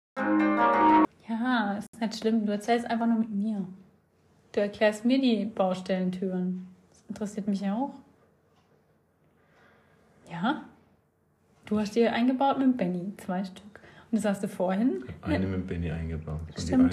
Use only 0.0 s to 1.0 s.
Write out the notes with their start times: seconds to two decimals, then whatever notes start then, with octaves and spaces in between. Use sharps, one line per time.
0.17 G#2 G#3 C4
0.39 C5 D5 G5
0.57 A#3 C#4 G4
0.73 G#2 F#4 G#4 A#5
0.89 F#3 D#4 C#5 E5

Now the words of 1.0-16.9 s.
Ja, ist nicht schlimm. Du erzählst einfach nur mit mir. Du erklärst mir die Baustellentüren. Das interessiert mich ja auch. Ja? Du hast die eingebaut mit Benny, zwei Stück. Und das hast du vorhin. Eine mit Benny eingebaut und Stimmt.